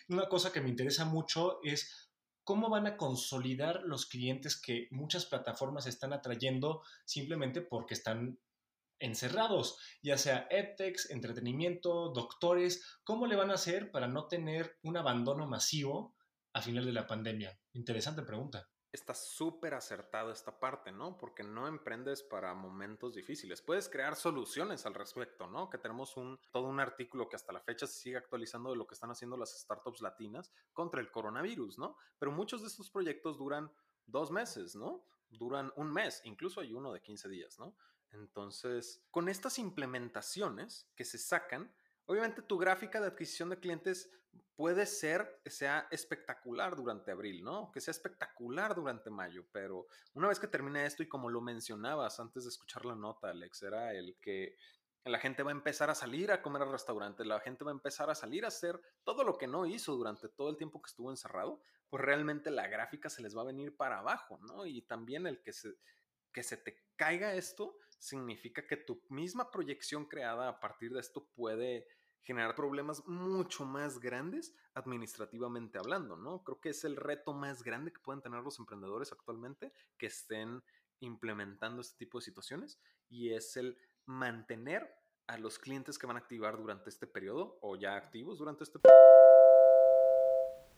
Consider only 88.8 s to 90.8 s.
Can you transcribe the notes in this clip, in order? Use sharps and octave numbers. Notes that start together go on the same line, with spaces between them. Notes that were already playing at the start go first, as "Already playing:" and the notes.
C5 E5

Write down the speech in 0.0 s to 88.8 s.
Una cosa que me interesa mucho es cómo van a consolidar los clientes que muchas plataformas están atrayendo simplemente porque están encerrados, ya sea edtechs, entretenimiento, doctores, ¿cómo le van a hacer para no tener un abandono masivo a final de la pandemia? Interesante pregunta. Está súper acertado esta parte, ¿no? Porque no emprendes para momentos difíciles. Puedes crear soluciones al respecto, ¿no? Que tenemos un, todo un artículo que hasta la fecha se sigue actualizando de lo que están haciendo las startups latinas contra el coronavirus, ¿no? Pero muchos de estos proyectos duran dos meses, ¿no? Duran un mes, incluso hay uno de 15 días, ¿no? Entonces, con estas implementaciones que se sacan, Obviamente tu gráfica de adquisición de clientes puede ser que sea espectacular durante abril, ¿no? Que sea espectacular durante mayo, pero una vez que termine esto y como lo mencionabas antes de escuchar la nota, Alex, era el que la gente va a empezar a salir a comer al restaurante, la gente va a empezar a salir a hacer todo lo que no hizo durante todo el tiempo que estuvo encerrado, pues realmente la gráfica se les va a venir para abajo, ¿no? Y también el que se, que se te caiga esto significa que tu misma proyección creada a partir de esto puede generar problemas mucho más grandes administrativamente hablando, ¿no? Creo que es el reto más grande que pueden tener los emprendedores actualmente que estén implementando este tipo de situaciones y es el mantener a los clientes que van a activar durante este periodo o ya activos durante este